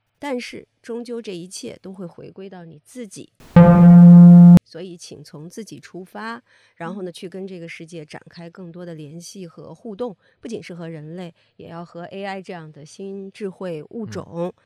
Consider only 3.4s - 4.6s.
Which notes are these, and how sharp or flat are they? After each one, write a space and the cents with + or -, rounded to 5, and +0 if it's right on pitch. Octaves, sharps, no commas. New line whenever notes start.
F3 -5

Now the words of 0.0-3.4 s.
但是，终究这一切都会回归到你自己。